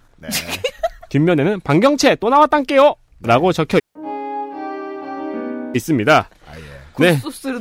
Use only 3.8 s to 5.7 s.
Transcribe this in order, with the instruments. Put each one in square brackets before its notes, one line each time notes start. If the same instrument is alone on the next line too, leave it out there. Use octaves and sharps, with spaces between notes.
[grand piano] D#4
[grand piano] C#4 [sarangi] G#4
[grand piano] D#4 [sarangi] G4
[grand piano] C#4 [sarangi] G4
[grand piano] D#4
B3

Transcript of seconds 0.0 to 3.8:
네. 뒷면에는 반경채 또 나왔단께요. 라고 적혀